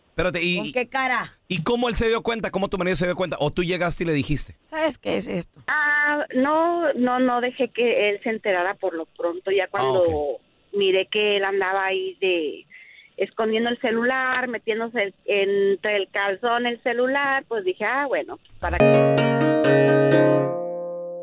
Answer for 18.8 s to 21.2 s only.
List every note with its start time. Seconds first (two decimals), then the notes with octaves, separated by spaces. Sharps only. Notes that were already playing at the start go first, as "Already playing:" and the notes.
Already playing: C#3 A#3 D#5
18.94 C#5
19.18 A#3 A#4
19.41 D#4
19.64 C#3 D#4
19.88 D#4
20.11 F3 D#4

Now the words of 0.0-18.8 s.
Espérate, ¿Con ¿y, qué cara? ¿y cómo él se dio cuenta? ¿Cómo tu marido se dio cuenta? ¿O tú llegaste y le dijiste? ¿Sabes qué es esto? Ah, no, no, no dejé que él se enterara por lo pronto. Ya cuando ok. miré que él andaba ahí de escondiendo el celular, metiéndose el- entre el calzón el celular, pues dije, ah, bueno, para